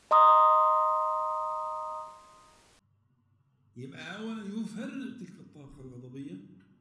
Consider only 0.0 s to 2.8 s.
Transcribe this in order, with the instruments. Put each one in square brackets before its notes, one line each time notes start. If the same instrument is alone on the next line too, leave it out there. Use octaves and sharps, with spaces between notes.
[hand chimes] D#5 A#5 C6 D#6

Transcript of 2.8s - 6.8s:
يبقى اولا يفرغ تلك الطاقة الغضبية